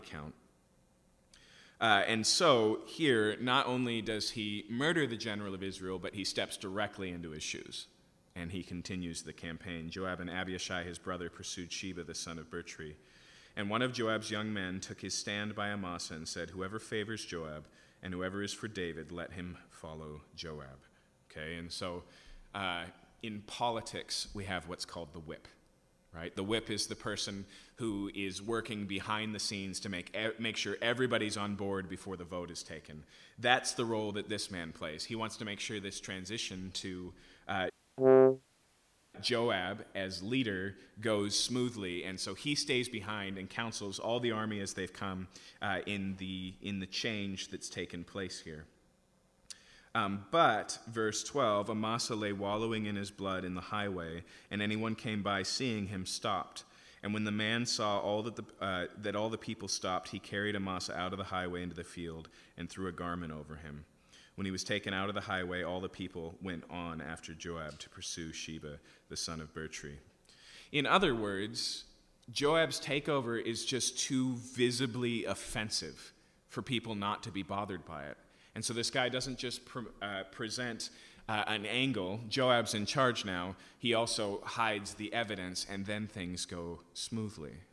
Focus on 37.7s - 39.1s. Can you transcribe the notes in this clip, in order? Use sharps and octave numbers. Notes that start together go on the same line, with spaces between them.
C3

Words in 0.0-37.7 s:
count. Uh, and so here, not only does he murder the general of Israel, but he steps directly into his shoes. And he continues the campaign. Joab and Abishai, his brother, pursued Sheba, the son of Bichri. And one of Joab's young men took his stand by Amasa and said, Whoever favors Joab, and whoever is for David, let him follow Joab. Okay, and so uh, in politics, we have what's called the whip. Right? The whip is the person who is working behind the scenes to make, make sure everybody's on board before the vote is taken. That's the role that this man plays. He wants to make sure this transition to uh,